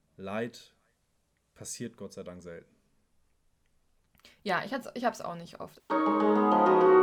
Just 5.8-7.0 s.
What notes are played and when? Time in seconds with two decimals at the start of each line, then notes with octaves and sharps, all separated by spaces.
5.90 D#4 A#4 C#5
6.06 G#3
6.20 G#3
6.35 B3
6.51 F3
6.66 F3 F#4 A#4
6.81 F3 F#4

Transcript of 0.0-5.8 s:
leid. Passiert Gott sei Dank selten. Ja, ich, ich habe es auch nicht oft.